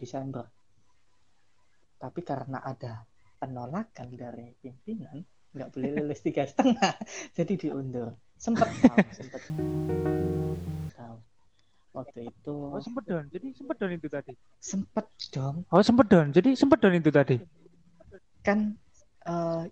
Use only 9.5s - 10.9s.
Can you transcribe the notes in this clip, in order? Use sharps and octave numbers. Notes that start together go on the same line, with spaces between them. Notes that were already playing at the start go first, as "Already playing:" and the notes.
Already playing: D#3
F2 D#4 F#4
D#3
F2 F#4 A#4
D#3 D#4 F#4
F2
D#3
F2
D#3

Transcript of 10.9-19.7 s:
tahu waktu itu Oh sempet don. Jadi sempet don itu tadi. sempet dong Oh sempet don. Jadi sempet don itu tadi. kan eh,